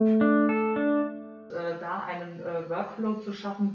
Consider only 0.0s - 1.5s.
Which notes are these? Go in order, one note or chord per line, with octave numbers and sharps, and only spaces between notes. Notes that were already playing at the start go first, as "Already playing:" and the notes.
Already playing: A3
D4
A4
D4